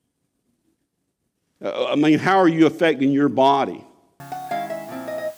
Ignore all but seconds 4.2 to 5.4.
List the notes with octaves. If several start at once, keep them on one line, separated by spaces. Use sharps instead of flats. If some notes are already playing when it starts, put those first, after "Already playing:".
Already playing: C#3 F3
F#5
D#3 G#3 C#4 E4 F5
E5
A#2 F3 C4 E4
D#5
D#5